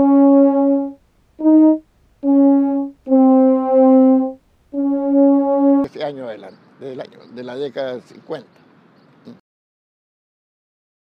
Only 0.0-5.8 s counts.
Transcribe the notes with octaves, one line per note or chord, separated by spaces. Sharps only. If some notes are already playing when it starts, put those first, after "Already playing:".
Already playing: C#4
D#4
C#4
C4
C#4